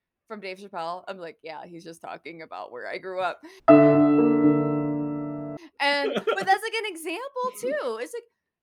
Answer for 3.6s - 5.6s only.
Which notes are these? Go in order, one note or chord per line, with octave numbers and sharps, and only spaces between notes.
D3 E5
D3
A#3
D3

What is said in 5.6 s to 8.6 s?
And but that's like an example too. It's like,